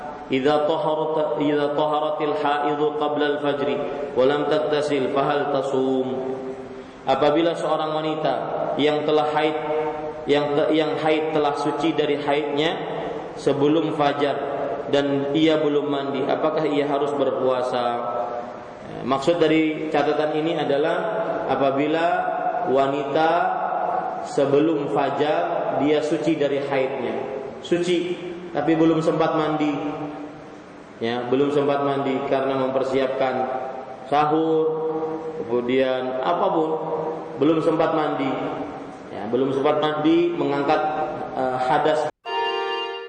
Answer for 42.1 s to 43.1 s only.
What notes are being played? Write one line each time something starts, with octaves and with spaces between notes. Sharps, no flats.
F4 G4 A4 A#4 F5 A#5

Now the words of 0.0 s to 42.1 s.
Idza taharat idza taharatil haidhu qabla al-fajr wa lam tattasil fahal tasum? Apabila seorang wanita yang telah haid yang yang haid telah suci dari haidnya sebelum fajar dan ia belum mandi apakah ia harus berpuasa? Maksud dari catatan ini adalah apabila wanita sebelum fajar dia suci dari haidnya suci tapi belum sempat mandi. Ya, belum sempat mandi karena mempersiapkan sahur, kemudian apa pun, belum sempat mandi. Ya, belum sempat mandi mengangkat uh, hadas